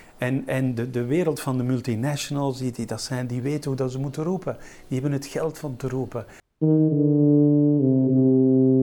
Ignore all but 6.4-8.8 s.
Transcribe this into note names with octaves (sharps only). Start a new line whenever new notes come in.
D#3
D3
C3
C3